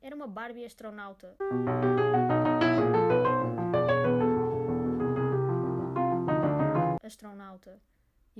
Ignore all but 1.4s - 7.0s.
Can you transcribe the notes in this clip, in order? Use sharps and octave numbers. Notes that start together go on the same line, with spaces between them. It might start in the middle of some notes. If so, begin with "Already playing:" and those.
Already playing: G4
B2
B1
B2 G4
B1 G#4
B2 F#4
B1 D#4
B1 D#4
B1 E4
A#2 G#4
F3 A4
B1 B4
B1 C5
A#2
F3
E1 D5
E1 C#5
E2 B4
B2 A4
E1
E1
E2
B2
C2 G#4
C2 G#4
C3 G4
F3
C2
C2
C3 F4
F3
D2 D#4
D2 D4
C#3 D#4
E3 F4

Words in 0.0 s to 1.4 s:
Era uma Barbie astronauta.